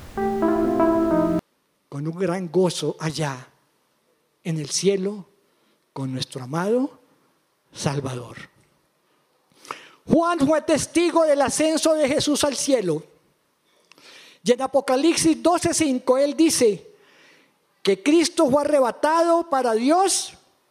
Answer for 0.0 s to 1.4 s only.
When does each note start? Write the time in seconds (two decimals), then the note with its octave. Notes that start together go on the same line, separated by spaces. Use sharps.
0.17 A3 G4
0.42 E4
0.48 F4
0.65 C4
0.80 E4
1.11 F3 D#4